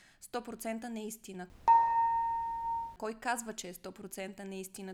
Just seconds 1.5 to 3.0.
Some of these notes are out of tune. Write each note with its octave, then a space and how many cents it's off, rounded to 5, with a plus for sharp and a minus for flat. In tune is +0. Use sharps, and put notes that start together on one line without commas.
A#5 -20